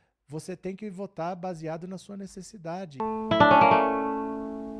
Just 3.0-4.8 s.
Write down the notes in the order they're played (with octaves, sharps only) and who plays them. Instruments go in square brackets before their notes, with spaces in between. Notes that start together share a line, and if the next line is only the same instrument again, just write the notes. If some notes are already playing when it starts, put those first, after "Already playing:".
Already playing: [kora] A3
E4
D4
C#4
A#3
A3